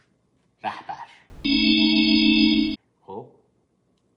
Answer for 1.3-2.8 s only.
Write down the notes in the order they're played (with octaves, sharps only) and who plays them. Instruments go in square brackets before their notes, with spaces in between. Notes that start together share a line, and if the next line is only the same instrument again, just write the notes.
[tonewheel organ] A3 C#4 D#4